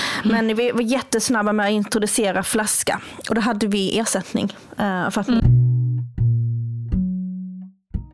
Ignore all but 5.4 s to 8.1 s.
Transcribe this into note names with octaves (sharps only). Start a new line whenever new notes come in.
B2 D4
A#2
F#3
D#4